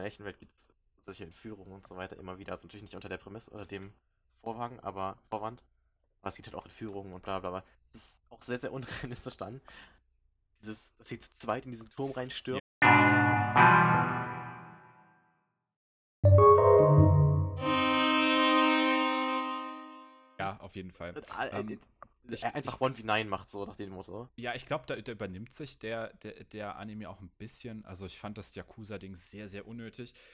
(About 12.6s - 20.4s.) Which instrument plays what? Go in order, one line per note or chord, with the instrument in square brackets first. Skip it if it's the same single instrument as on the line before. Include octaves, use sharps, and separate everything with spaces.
[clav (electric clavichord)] G#2 B2 D4
B2 E3 F3 G3
[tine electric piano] G2 D5
G#4 C#6
B4 C5 D#5 E5 A#5 C6
D3 D#4
F#2
[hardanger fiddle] C4 D#4